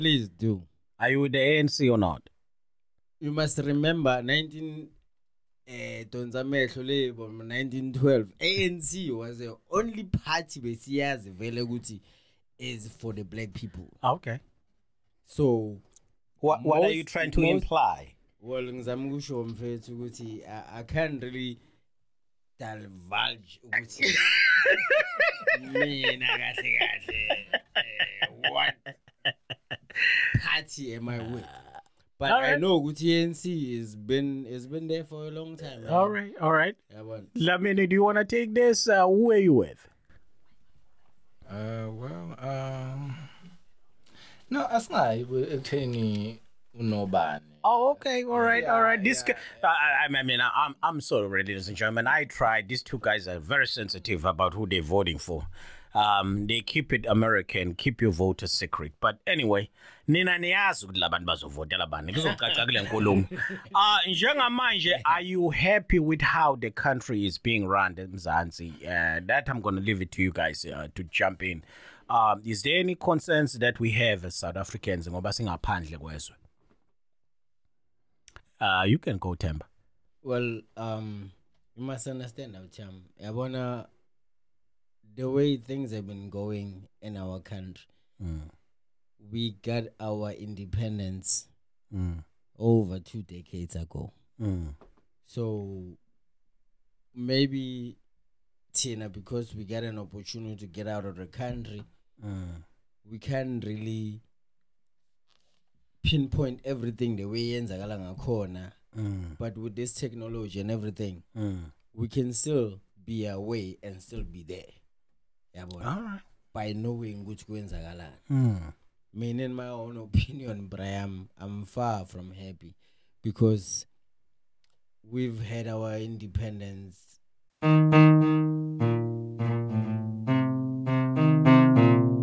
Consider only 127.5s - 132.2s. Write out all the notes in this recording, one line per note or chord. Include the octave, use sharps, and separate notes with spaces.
D#3
D#3
D#3
A#2
A#2
A2
C3
C3
D#3
C3
A#2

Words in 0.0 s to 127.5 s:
Please do. Are you with the ANC or not? You must remember 19 eh Donza Mehlo Labor 1912 ANC was the only party besiyazi vele ukuthi is for the black people. Okay. So What, what are you trying to most- imply? well ngizama ukusho mfethu ukuthi I, I can't really divulge ukuthi mina kahle kahle eh, what party am I with but I Alright. know ukuthi ANC has been has been there for a long time All right. All right. yabona Lamini, do you want to take this? Uh, who are you with? Uh, well, um, no, asingayi ku- ekutheni unobani. Oh, okay. All right. all right. This, yeah, guy, I, I mean, I'm, I'm sorry, ladies and gentlemen. I tried. These two guys are very sensitive about who they're voting for. Um, they keep it American, keep your vote a secret. But anyway, nina niyazi ukuthi labantu bazovotela bani. Kuzocaca kule nkulumo. Uh, njengamanje, are you happy with how the country is being run, Mzansi? Uh, that I'm going to leave it to you guys uh, to jump in. Um, is there any concerns that we have as South Africans ngoba singaphandle kwezwe? Uh, you can go Temba. Well, um, you must understand, now, Cham. Yabona, the way things have been going in our country, we got our independence over two decades ago. So maybe Tina, because we get an opportunity to get out of the country, we can't really pinpoint everything the way yenzakala ngakhona. Mm. But with this technology and everything, mm. we can still be away and still be there. Yabona? Right. By knowing which kwenzakalani. Mm. Mean in my own opinion, Brian, I'm far from happy because we've had our independence